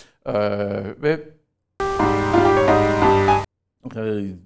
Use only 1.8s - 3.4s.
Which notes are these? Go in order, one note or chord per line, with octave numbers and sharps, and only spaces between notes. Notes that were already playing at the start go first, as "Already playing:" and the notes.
Already playing: G4
G#2 G3
G#2 G3 F4
G4
C#5
G#2 G3 D#5
G2 G3
G#5